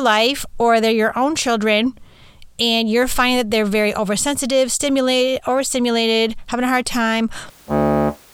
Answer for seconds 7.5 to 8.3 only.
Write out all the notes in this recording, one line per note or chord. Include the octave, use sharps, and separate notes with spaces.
D2